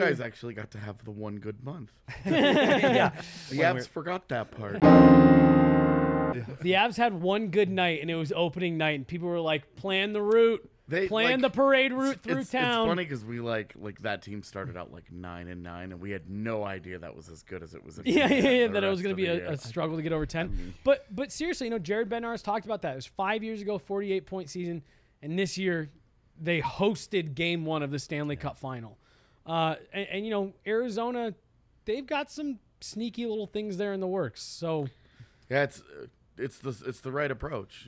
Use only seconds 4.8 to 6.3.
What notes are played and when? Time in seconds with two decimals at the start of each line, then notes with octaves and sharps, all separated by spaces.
4.82 D#2 D3 F3 C4 C#4 D#5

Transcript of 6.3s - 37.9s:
the Avs had one good night and it was opening night and people were like plan the route. They plan like, the parade route through it's, town. It's funny because we like like that team started out like nine and nine, and we had no idea that was as good as it was. Yeah, yeah, yeah. That it was going to be a, a struggle to get over 10. but but seriously, you know, Jared Bednar's talked about that. It was five years ago, 48 point season. And this year, they hosted game one of the Stanley Cup final. Uh, and, and, you know, Arizona, they've got some sneaky little things there in the works. So, Yeah, it's it's the it's the right approach.